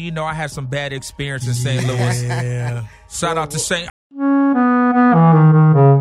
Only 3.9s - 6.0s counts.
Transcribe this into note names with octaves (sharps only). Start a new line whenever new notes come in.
C#4
B3
B3
E3
D#3
D#3
C#3